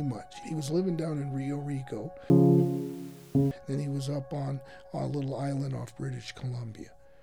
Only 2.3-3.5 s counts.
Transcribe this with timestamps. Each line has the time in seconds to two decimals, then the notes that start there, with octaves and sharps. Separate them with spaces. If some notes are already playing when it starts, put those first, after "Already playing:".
Already playing: C#3 F3
3.35 C#3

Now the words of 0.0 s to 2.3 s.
much. He was living down in Rio Rico,